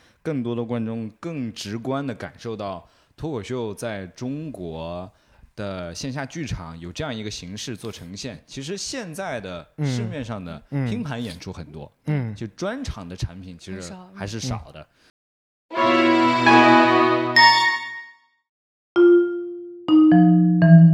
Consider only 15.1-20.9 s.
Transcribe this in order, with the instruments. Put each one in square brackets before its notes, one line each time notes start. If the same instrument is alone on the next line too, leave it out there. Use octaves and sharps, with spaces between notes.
[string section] B2 E4 [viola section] F4 C#5 E5
[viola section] B3 F#4 D#5 [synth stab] G#5
[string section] A#5 C#6 A6 [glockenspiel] A#6
[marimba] F4
D#4
F3
E3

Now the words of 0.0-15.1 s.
更多的观众更直观的感受到脱口秀在中国。的线下剧场有这样一个形式做呈现，其实现在的市面上的拼盘演出很多，嗯，就专场的产品其实还是少的。